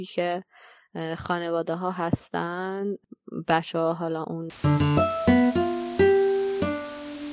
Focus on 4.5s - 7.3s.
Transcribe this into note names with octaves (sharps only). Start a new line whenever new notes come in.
D3
D3
E5
B3
F4
G4
D4